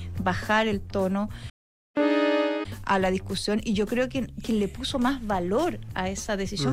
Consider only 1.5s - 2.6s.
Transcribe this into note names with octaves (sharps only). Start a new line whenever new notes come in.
D4 D#4 G#4 D5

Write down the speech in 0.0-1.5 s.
bajar el tono